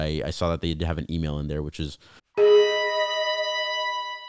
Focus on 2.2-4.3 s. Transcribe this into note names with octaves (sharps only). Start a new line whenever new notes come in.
G#4 D#5 B5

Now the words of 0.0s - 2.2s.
I, I saw that they did have an email in there, which is